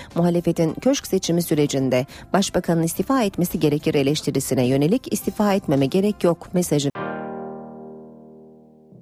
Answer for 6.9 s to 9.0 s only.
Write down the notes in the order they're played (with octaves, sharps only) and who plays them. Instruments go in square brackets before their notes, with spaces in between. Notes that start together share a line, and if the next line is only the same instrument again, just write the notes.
[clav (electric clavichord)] D#2 G3 F4 G4 C5